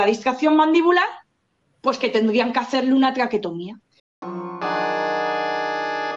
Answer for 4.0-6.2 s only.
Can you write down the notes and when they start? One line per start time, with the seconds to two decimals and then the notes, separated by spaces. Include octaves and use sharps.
4.22 F3 F#3 C#6
4.62 D#3 D4 G#4 F#5 A#5